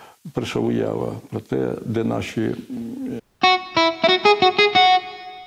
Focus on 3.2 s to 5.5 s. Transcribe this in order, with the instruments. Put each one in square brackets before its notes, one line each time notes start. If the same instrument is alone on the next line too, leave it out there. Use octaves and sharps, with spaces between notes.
[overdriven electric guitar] F#4
E4
E4
F#4
G#4
F#4
G#4
F#4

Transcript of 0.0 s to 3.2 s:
перша уява про те, де наші е,